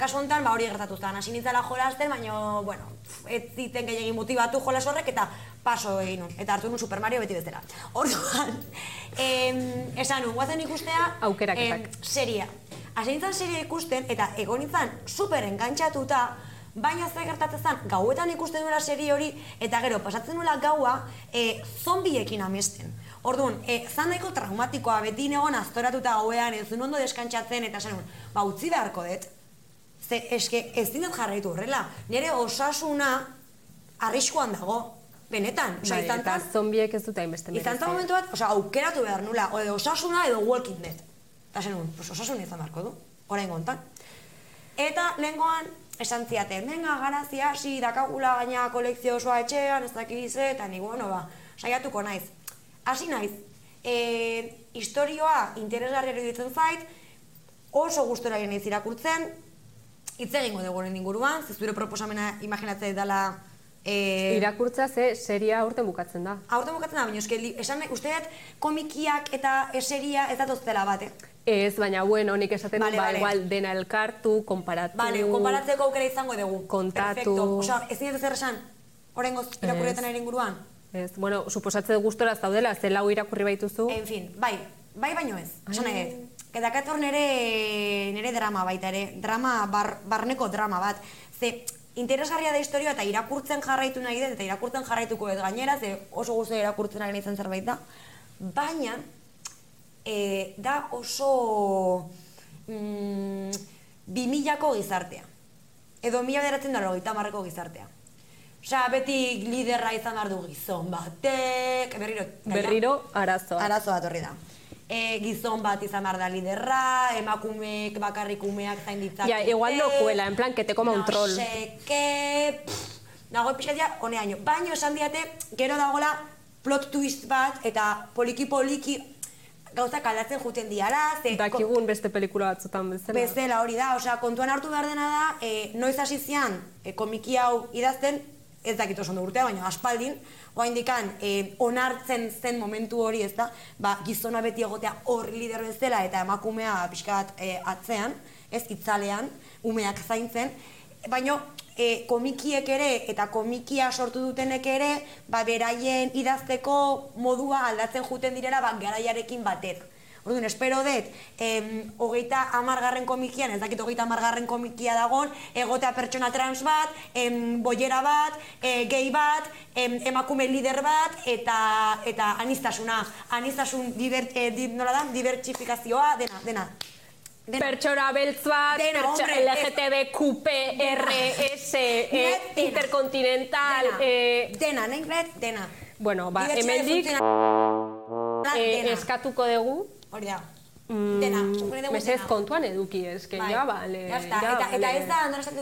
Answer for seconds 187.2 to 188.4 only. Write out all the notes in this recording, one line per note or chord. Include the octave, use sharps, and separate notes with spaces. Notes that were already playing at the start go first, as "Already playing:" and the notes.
Already playing: A2
A#2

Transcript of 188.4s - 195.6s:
eh, eskatuko dugu, Hori da. Mm, Dena, kontuan eduki, eske, Bai, ja, bale, está. ja, eta, eta ez da, Andra esaten